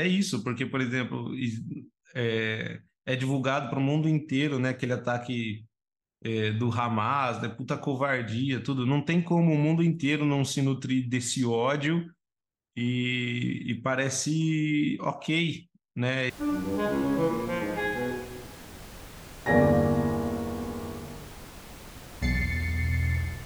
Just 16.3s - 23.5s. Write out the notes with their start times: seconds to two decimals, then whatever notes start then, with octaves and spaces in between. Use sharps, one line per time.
16.40 D4
16.51 F#2
16.63 G2
16.76 G#3
16.88 C#2
17.02 C#3
17.16 E3
17.29 A#2
17.45 F3
17.61 G#2
17.75 G#4
17.94 B2
19.46 G1 E2 A#3 D5 G#5 A#6
22.22 B1 E2 A6 C7 C#7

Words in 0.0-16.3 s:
é isso, porque, por exemplo, é, é divulgado para o mundo inteiro, né, aquele ataque é, do Hamas, né, puta covardia, tudo. Não tem como o mundo inteiro não se nutrir desse ódio e, e parece ok, né,